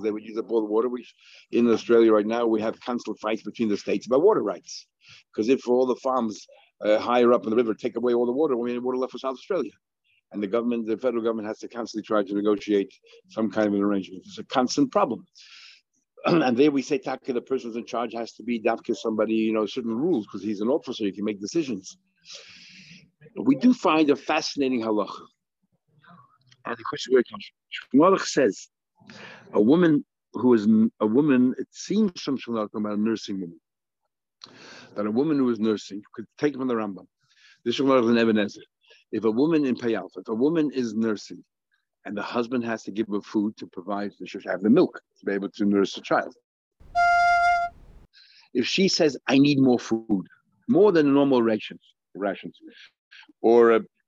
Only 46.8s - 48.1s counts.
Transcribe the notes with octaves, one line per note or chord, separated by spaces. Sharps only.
F5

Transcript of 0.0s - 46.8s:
They would use up all the water. Which in Australia right now we have constant fights between the states about water rights because if all the farms uh, higher up in the river take away all the water we have water left for South Australia. And the government, the federal government has to constantly try to negotiate some kind of an arrangement. It's a constant problem. and there we say Taka, the person who's in charge has to be Dafka somebody, you know, certain rules, because he's an officer, he can make decisions. We do find a fascinating halacha. And the question where it comes from. Shmuelach says, a woman who is a woman, it seems from Shmuelach about a nursing woman that a woman who is nursing could take from the Rambam. This is an Even HaEzer. If a woman in Payal, if a woman is nursing and the husband has to give her food to provide, she should have the milk to be able to nurse the child.